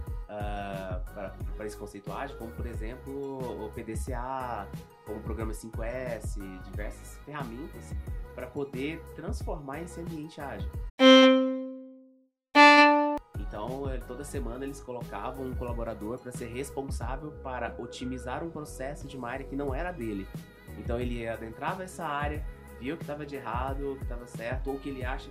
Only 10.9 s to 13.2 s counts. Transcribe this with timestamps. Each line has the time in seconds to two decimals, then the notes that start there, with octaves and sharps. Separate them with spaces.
11.00 C4
12.56 D4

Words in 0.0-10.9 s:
Uh, para esse conceito ágil, como por exemplo o PDCA, como o programa 5S, diversas ferramentas para poder transformar esse ambiente ágil.